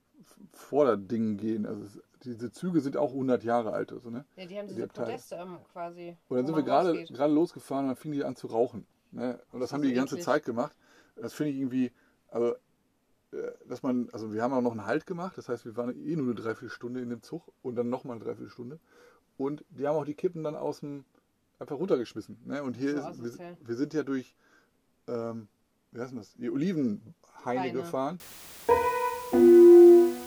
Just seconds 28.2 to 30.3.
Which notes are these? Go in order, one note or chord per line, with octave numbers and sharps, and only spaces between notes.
A#4 B4
B3 F4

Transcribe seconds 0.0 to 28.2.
Vorderding gehen. Also es, diese Züge sind auch 100 Jahre alt. Also, ne? ja, die haben Die diese Abteile. Podeste quasi. Und dann sind wir gerade losgefahren und dann fingen die an zu rauchen. Ne? Und das ist haben die die ganze. Zeit gemacht. Das finde ich irgendwie, also, dass man, also wir haben auch noch einen Halt gemacht, das heißt, wir waren eh nur eine Dreiviertelstunde in dem Zug und dann nochmal eine Dreiviertelstunde. Und die haben auch die Kippen dann aus dem, einfach runtergeschmissen. Ne? Und hier So ist, wir, wir sind ja durch, ähm, wie heißt das, die Olivenhaine Beine, gefahren.